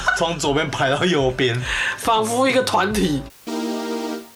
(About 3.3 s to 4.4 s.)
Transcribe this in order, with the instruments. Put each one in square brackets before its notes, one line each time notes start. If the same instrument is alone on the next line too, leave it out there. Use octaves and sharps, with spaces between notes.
[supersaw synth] A#3 D#4 E4 G4 A#4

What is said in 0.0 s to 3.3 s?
从左边排到右边，仿佛一个团体。